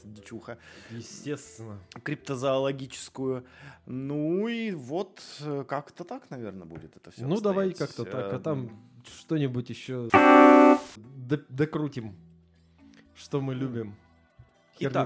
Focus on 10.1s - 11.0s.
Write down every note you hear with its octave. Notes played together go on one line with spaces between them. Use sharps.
C4 D4 F#4 G4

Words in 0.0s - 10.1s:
дичуха. Естественно. Криптозоологическую. Ну и вот э, как-то так, наверное, будет это все. ну давай как-то так, а там что-нибудь еще